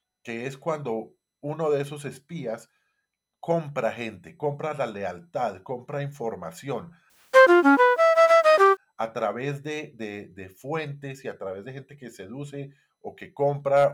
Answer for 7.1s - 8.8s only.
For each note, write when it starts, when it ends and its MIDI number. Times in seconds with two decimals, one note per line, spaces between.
7.34 7.45 72
7.48 7.62 65
7.64 7.77 61
7.78 7.96 71
7.97 8.13 76
8.16 8.27 76
8.29 8.40 76
8.44 8.58 75
8.59 8.72 67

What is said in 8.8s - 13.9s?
a través de, de, fuentes y a través de gente que seduce o que compra